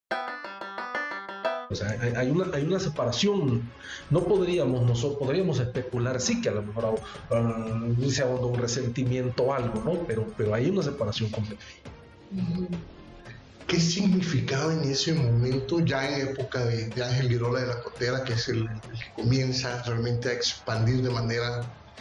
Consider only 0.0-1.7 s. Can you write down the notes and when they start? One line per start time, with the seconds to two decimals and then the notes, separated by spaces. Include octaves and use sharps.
0.11 B3 E5 G5
0.28 D4
0.44 G3
0.61 G3
0.78 B3
0.95 D4
1.11 G3
1.29 G3
1.45 B3 E5 G5